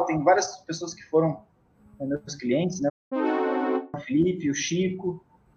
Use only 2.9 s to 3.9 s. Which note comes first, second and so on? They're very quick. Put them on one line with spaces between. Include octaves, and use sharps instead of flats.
C4 D#4 A4 F#4 C#4